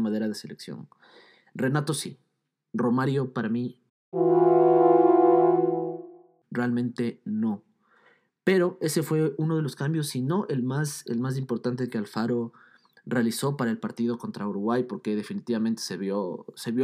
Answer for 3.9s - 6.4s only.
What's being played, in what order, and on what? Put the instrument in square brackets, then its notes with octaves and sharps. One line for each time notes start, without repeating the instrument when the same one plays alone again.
[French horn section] E3 F4 F#4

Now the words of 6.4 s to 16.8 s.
realmente no. Pero ese fue uno de los cambios, si no el más, el más importante que Alfaro realizó para el partido contra Uruguay, porque definitivamente se vio, se vio